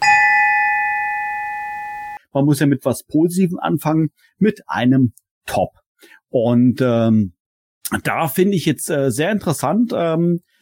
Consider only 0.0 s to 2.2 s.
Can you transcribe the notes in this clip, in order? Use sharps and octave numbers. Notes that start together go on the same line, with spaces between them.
G#5 A6 B6 D#7